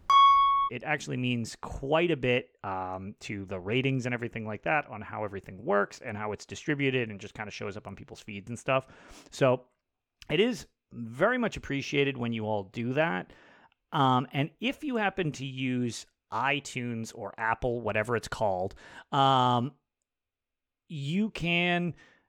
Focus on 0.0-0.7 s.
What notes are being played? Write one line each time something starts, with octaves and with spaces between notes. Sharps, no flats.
C#6